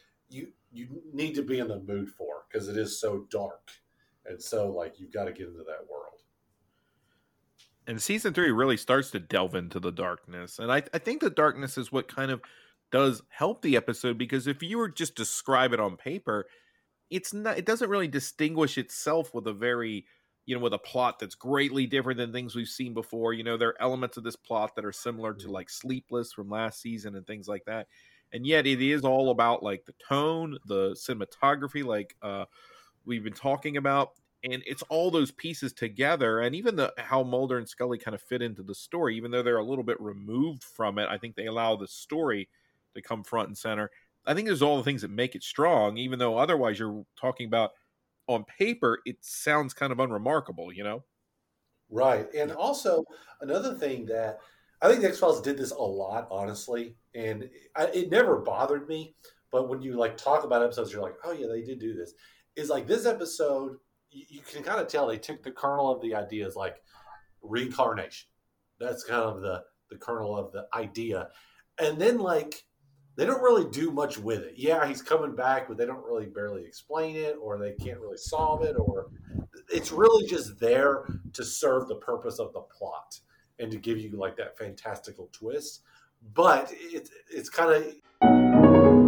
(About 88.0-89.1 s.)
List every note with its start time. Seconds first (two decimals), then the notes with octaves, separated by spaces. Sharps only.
88.22 B1 B2 F#3 F#5
88.53 F#1 F#2 D#3 B3 D#5
88.63 C#5
88.74 C#5
88.84 B2 G#3 B3 G#4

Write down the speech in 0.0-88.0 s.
you you need to be in the mood for because it is so dark. and so like you've got to get into that world. And season three really starts to delve into the darkness, and I, I think the darkness is what kind of does help the episode because if you were just describe it on paper, it's not it doesn't really distinguish itself with a very you know with a plot that's greatly different than things we've seen before you know there are elements of this plot that are similar to mm-hmm. like sleepless from last season and things like that and yet it is all about like the tone the cinematography like uh we've been talking about and it's all those pieces together and even the how mulder and scully kind of fit into the story even though they're a little bit removed from it i think they allow the story to come front and center I think there's all the things that make it strong, even though otherwise you're talking about on paper, it sounds kind of unremarkable, you know? Right. And also, another thing that I think the X Files did this a lot, honestly, and I, it never bothered me. But when you like talk about episodes, you're like, oh, yeah, they did do this. Is like this episode, you, you can kind of tell they took the kernel of the ideas like reincarnation. That's kind of the, the kernel of the idea. And then, like, they don't really do much with it. Yeah, he's coming back, but they don't really barely explain it, or they can't really solve it, or it's really just there to serve the purpose of the plot and to give you like that fantastical twist. But it's it's kind of